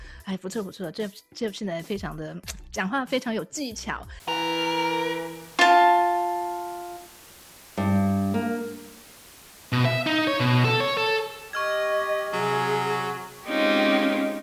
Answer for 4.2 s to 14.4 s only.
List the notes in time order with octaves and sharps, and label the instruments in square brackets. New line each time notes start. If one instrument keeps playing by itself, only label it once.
[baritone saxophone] E3 [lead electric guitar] A#4
[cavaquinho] F4 A5
[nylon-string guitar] G2
A#3
[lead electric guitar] B2
E5
D#4
C#5
B2
A4
C#5
A4
[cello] G4 D#5 [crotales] C#6 F6 G#6
[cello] C3 G#4 [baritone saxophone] F#3
[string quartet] G#3 C4 C#4 D#4 F4 G4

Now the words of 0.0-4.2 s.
哎，不错不错，Jeff Jeff 现在非常的 讲话非常有技巧。